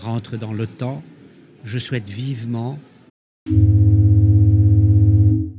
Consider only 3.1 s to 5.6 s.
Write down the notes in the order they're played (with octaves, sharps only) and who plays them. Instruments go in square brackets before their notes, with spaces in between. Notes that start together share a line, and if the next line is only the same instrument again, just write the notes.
[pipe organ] F2 G#2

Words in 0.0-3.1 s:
rentre dans l'OTAN, je souhaite vivement